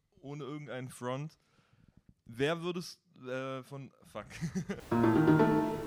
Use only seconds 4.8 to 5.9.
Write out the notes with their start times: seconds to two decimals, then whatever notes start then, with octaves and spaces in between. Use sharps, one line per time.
4.91 A#2
5.03 A2
5.15 D#3
5.27 D#3
5.39 A3